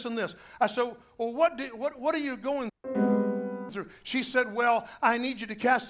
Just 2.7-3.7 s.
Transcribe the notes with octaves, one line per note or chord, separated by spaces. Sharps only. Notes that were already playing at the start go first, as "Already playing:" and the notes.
C4
G3 G#3 B3